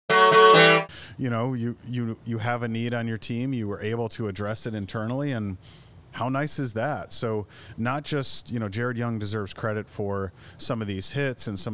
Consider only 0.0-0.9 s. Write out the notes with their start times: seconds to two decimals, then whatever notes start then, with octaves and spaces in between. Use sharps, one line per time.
0.09 F#3 A3
0.31 F#3 A3
0.54 E3 G3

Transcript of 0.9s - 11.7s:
you know, you you you have a need on your team. You were able to address it internally, and how nice is that? So not just you know Jared Young deserves credit for some of these hits and some